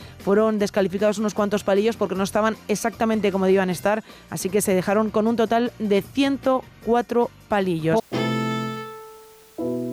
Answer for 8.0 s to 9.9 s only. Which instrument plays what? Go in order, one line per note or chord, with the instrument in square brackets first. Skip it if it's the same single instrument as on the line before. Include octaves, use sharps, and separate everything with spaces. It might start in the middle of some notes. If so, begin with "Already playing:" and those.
[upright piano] C3 F3 A3 E4 B4 [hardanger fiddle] A4
[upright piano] B2 B3 E4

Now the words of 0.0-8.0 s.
fueron descalificados unos cuantos palillos porque no estaban exactamente como debían estar, así que se dejaron con un total de 104 palillos.